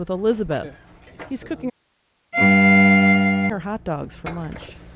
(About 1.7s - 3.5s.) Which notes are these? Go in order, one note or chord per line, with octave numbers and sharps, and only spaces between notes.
G2 F5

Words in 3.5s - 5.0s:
her hot dogs for lunch.